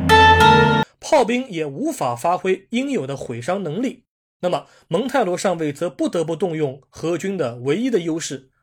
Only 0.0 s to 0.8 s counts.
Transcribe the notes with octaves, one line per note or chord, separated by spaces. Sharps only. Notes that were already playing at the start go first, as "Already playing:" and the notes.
Already playing: F2 E3 G3 C4
A4
E2 D3 A3 A#4